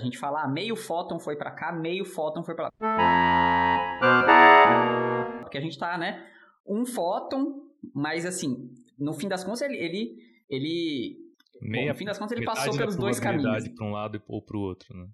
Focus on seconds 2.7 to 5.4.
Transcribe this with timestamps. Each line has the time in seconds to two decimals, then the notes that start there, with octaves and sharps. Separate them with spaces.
2.82 A3 A4
2.98 F2 F3 G#5 A#5 B5
4.02 B2 B3 C5 D6 F6 F#6
4.28 E4 G#4 D5 F#5 A5 A#5
4.67 B2 A#3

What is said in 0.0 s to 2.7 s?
A gente fala, ah, meio fóton foi para cá, meio fóton foi para lá.